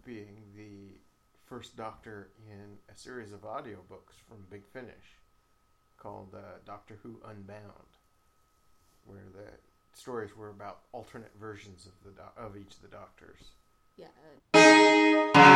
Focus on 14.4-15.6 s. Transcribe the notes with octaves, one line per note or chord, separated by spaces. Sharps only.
D#4 G#4
C#3 F#3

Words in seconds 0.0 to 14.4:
being the first Doctor in a series of audiobooks from Big Finish called uh, Doctor Who Unbound, where the stories were about alternate versions of the do- of each of the Doctors. Yeah. Uh,